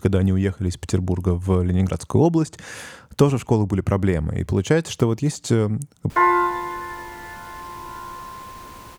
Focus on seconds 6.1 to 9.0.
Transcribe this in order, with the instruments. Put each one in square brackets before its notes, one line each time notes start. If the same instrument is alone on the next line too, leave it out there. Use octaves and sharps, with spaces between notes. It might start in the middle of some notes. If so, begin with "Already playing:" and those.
[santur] F4 B4 A5